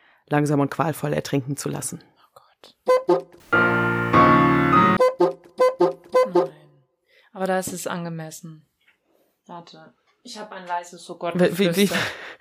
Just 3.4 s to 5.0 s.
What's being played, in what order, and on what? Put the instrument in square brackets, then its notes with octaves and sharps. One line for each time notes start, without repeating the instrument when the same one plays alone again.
[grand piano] A#1 A#2 F3 F6
D#2 C#3 F3 C#6
A2 F#3 D#6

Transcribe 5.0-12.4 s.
Nein. Aber da ist es angemessen. Warte. Ich habe ein leises Oh Gott Wie- wie-.